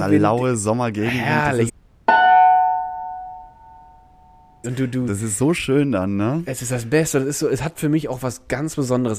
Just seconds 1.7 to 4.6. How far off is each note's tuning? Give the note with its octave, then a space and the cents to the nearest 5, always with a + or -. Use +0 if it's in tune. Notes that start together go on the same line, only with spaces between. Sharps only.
F#5 +0 A5 +35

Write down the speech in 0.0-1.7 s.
Dieser laue Sommergegend. Herrlich.